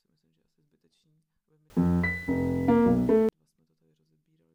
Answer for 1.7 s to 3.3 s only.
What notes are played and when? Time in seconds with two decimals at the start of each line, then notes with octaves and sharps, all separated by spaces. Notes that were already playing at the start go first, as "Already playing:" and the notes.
1.77 F2
2.04 B6
2.28 F1
2.68 A#3
2.85 B1
3.09 A3